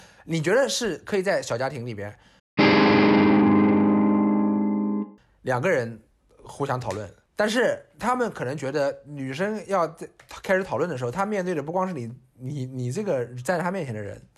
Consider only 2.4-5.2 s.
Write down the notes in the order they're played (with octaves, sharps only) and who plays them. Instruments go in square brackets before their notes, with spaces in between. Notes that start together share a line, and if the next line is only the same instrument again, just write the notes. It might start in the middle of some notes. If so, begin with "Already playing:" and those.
[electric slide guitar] G#3 C4 D4 D#4 G4 G#4